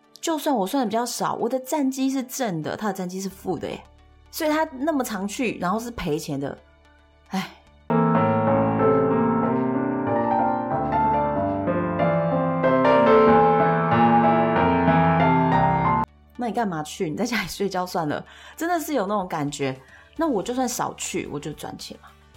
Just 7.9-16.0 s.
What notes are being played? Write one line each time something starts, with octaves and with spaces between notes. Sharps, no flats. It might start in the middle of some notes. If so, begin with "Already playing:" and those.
Already playing: E3 A#3 C4 A4
A2 A#4
A1
C3 A4 C5
A#3 A#4
C3 A#4
D4
A#2 A#4 D5
A#5
A5
G5
C4 D5 F5
D2 E5 G5
F5 A5
A3
D5 F5
G2
F3
E3 D5 F5
C4
C3 C5 E5
A#4 D5
A#3
A4 C5
E2
E3
A#2
E4
F2 A#4
E3
C3 F5 A5
C2 G5 A#5
A#2 A5 C6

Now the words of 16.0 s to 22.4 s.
那你干嘛去？你在家里睡觉算了，真的是有那种感觉。那我就算少去，我就赚钱嘛。